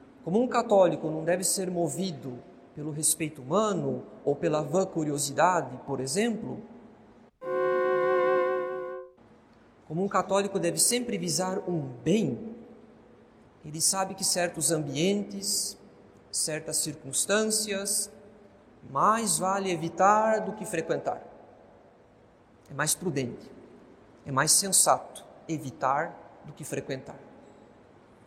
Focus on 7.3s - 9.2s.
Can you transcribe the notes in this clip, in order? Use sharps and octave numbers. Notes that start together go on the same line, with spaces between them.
F#4 C5